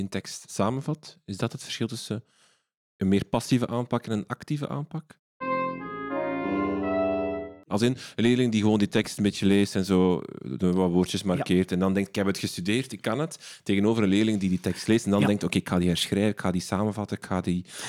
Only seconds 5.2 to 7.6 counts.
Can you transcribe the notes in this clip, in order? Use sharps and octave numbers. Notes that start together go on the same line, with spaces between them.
F1 C5
A1 G#4
A1 C#4 D#4 F4
E2 G2
E5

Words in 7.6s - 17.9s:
Als in een leerling die gewoon die tekst een beetje leest en zo wat woordjes markeert en dan denkt, ik heb het gestudeerd, ik kan het, tegenover een leerling die die tekst leest en dan denkt, oké, ik ga die herschrijven, ik ga die samenvatten, ik ga die